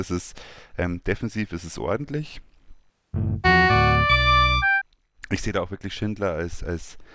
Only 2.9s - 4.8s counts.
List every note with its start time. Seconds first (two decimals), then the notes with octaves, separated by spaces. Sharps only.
3.14 F#1 A2
3.45 E2 E3 F3 F#4 A#5
3.70 D2 A2 D5
4.10 B1 D6
4.62 G5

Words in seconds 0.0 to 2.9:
Das ist ähm, defensiv ist es ordentlich.